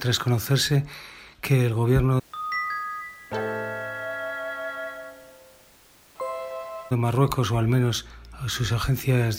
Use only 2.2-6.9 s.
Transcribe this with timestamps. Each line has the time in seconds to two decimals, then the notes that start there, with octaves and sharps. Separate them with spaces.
2.33 D#6
2.52 B6
2.70 G#6
3.32 A2 C#4 G4 A4 C5 D#5 E5 A5
6.20 C5 E5 C6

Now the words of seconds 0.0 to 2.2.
tras conocerse que el gobierno